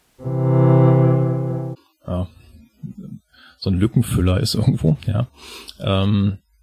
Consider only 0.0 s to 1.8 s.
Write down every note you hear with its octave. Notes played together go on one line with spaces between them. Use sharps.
C3 E3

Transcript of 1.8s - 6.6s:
ja, so ein Lückenfüller ist irgendwo, ja. Ähm,